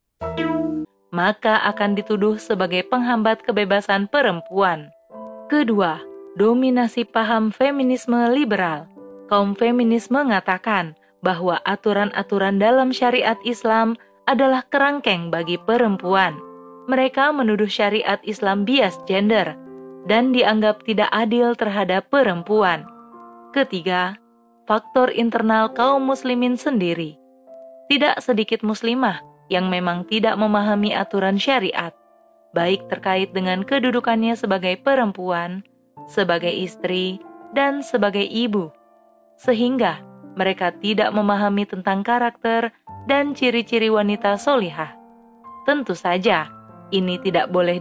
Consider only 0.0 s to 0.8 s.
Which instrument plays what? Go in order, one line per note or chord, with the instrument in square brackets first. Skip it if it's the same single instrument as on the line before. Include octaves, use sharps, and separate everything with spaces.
[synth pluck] E2 [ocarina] A#4 [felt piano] E5 A#5 E6
[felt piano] A#3 [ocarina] D#4 [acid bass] E4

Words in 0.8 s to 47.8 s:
maka akan dituduh sebagai penghambat kebebasan perempuan. Kedua, dominasi paham feminisme liberal. Kaum feminis mengatakan bahwa aturan-aturan dalam syariat Islam adalah kerangkeng bagi perempuan. Mereka menuduh syariat Islam bias gender dan dianggap tidak adil terhadap perempuan. Ketiga, faktor internal kaum muslimin sendiri. Tidak sedikit muslimah yang memang tidak memahami aturan syariat, baik terkait dengan kedudukannya sebagai perempuan, sebagai istri, dan sebagai ibu, sehingga mereka tidak memahami tentang karakter dan ciri-ciri wanita solihah. Tentu saja, ini tidak boleh